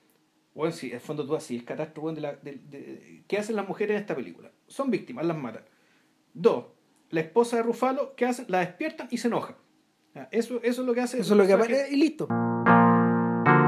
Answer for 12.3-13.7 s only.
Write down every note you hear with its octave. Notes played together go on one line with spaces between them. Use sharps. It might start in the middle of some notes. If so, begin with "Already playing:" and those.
Already playing: A#2 F3 A#3
A#2 F3 A#3
D3 F3 A#3 F#4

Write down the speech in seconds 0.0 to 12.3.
Bueno, si, en el fondo tú así, es catástrofe de la, de, ¿Qué hacen las mujeres en esta película? Son víctimas, las matan. Dos, la esposa de Rufalo, ¿qué hacen? La despiertan y se enoja. Eso, eso es lo que hace. Eso es lo que el aparece y listo.